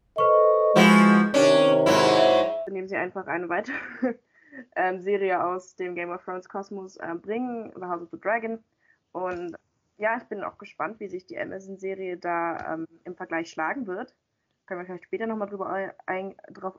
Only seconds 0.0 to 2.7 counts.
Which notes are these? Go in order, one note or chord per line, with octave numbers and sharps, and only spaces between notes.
A4 B4 C5 D#5 C#6
F3 G#3 E4 F#4
C3 D#3 C#4 D4 C#5
G#2 F#3 E4
E5